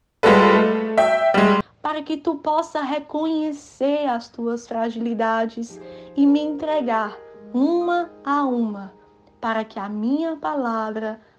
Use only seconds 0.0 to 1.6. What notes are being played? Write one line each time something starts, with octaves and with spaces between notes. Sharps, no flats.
G3 G#3 F4 A4 B4
A3
E5 G5
G3 G#3